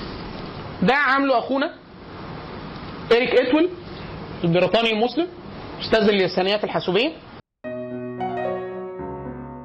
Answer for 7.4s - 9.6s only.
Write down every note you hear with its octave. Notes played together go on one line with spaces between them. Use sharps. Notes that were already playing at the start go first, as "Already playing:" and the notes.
B2 D#5
B2
F#3 F#5
F5
D#5
F#3 C#5
F#3
C#2
B3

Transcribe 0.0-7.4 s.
ده عامله أخونا اريك اتول البريطاني المسلم أستاذ اللسانيات الحاسوبية